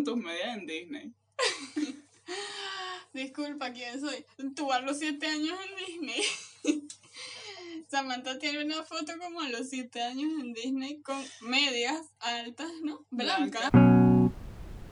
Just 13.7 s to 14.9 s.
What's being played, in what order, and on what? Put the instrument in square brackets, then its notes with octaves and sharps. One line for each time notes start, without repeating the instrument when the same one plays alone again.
[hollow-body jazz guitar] B2 F#3 C#4